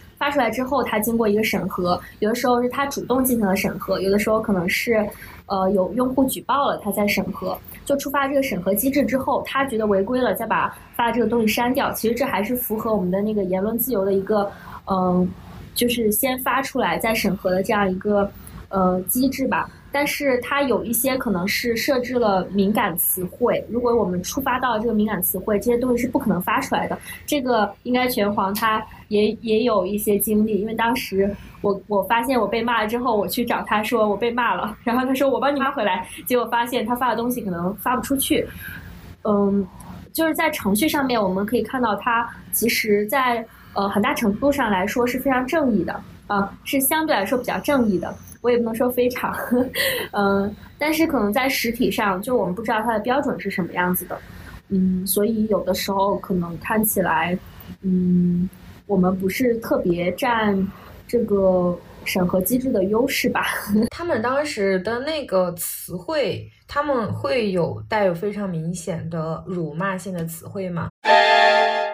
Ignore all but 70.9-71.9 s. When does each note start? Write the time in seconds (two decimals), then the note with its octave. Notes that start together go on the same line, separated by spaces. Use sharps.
71.04 A3 G4 D#5 F5 G#5 A5